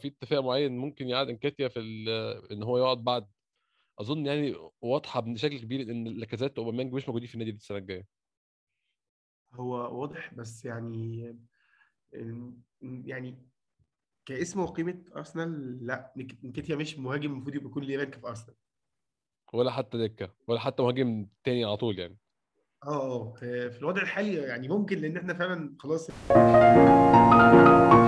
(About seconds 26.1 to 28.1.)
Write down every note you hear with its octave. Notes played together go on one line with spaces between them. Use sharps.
C#5
A#2 D#5
D#5
F5
F3 A#3 C#4
G#5
A#2 A#5
D#6
F6
F3 A#3 C#4
F6
D#6
A#2 C#6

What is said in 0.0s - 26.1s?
في اتفاق معين ممكن يقعد انكاتيا في إن هو يقعد بعد أظن يعني واضحة بشكل كبير إن لاكازيت وأوباميانج مش موجودين في النادي دي السنة الجاية. هو واضح بس يعني يعني كاسم وقيمة أرسنال لا نك- نكيتيا مش مهاجم المفروض يبقى يكون ليه رانك في أرسنال. ولا حتى دكة ولا حتى مهاجم تاني على طول يعني. آه آه في الوضع الحالي يعني ممكن لأن إحنا فعلا خلاص